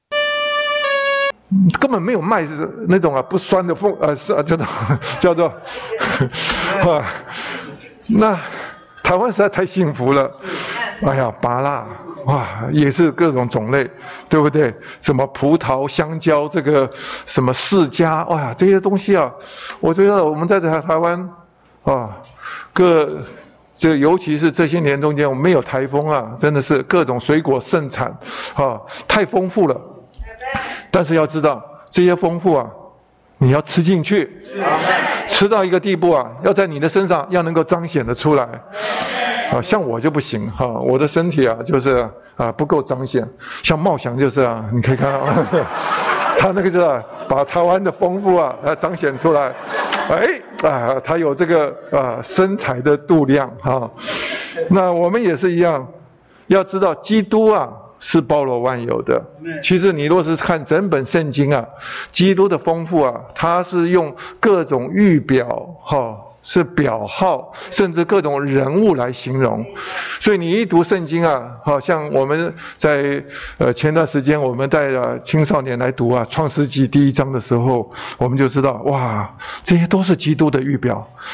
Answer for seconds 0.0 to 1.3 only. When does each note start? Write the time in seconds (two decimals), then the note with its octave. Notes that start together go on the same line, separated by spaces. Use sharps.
0.13 D5
0.84 C#5